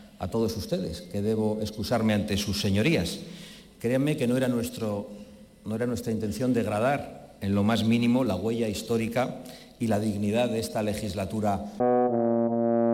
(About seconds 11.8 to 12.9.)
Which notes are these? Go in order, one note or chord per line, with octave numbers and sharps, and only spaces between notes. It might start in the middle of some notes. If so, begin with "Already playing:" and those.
Already playing: B2
A#2
A#2